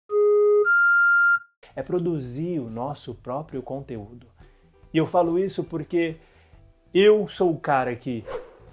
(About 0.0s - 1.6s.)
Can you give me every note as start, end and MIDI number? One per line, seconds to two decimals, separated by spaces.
0.11 0.62 68
0.65 1.35 89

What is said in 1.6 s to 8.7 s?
é produzir o nosso próprio conteúdo. E eu falo isso porque eu sou o cara que